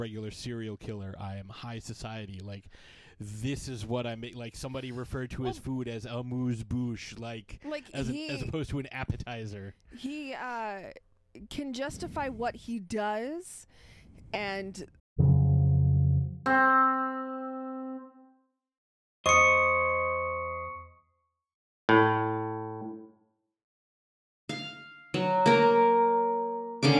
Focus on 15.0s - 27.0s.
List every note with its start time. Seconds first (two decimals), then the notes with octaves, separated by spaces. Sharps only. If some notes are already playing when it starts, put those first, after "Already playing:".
15.18 F2 C#3 F3 F#3
16.46 C4
19.26 E2 C5 D#5 C#6 D#6 C#7
21.89 A2
24.49 F5
25.14 F#3
25.46 A#3 A#4
26.83 D3 C#4 F5 D6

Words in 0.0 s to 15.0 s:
regular serial killer. I am high society. Like this is what I make. Like somebody referred to his food as amuse bouche. Like Like, as, a- as opposed to an appetizer. He uh, can justify what he does, and